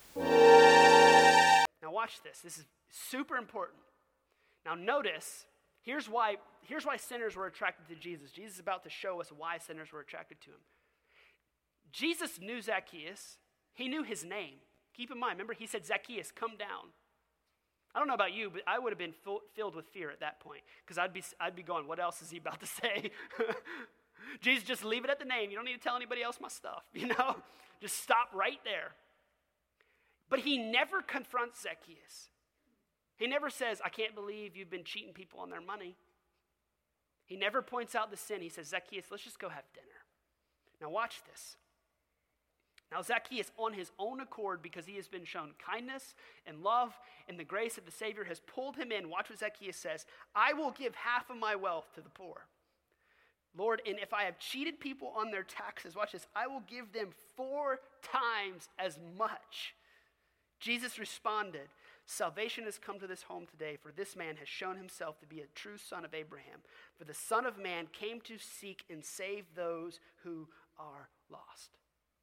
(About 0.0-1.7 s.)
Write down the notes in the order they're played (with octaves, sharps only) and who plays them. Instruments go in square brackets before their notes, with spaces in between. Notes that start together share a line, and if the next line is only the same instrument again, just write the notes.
[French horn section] E2 C#4 A#4 [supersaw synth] G5 A5 A#5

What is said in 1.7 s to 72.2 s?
Now watch this. This is super important. Now notice, here's why, here's why sinners were attracted to Jesus. Jesus is about to show us why sinners were attracted to him. Jesus knew Zacchaeus, he knew his name. Keep in mind, remember, he said, Zacchaeus, come down. I don't know about you, but I would have been filled with fear at that point because I'd be, I'd be going, what else is he about to say? Jesus, just leave it at the name. You don't need to tell anybody else my stuff, you know? Just stop right there. But he never confronts Zacchaeus. He never says, I can't believe you've been cheating people on their money. He never points out the sin. He says, Zacchaeus, let's just go have dinner. Now, watch this. Now, Zacchaeus, on his own accord, because he has been shown kindness and love and the grace of the Savior, has pulled him in. Watch what Zacchaeus says I will give half of my wealth to the poor. Lord, and if I have cheated people on their taxes, watch this, I will give them four times as much. Jesus responded, Salvation has come to this home today, for this man has shown himself to be a true son of Abraham. For the Son of Man came to seek and save those who are lost.